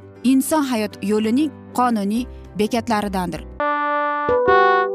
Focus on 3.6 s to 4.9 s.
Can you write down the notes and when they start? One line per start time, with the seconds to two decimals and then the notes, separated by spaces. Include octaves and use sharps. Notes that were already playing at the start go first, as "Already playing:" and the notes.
Already playing: D4 D5
4.29 B4
4.47 F#4 G4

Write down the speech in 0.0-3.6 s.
inson hayot yo'lining qonuniy bekatlaridandir.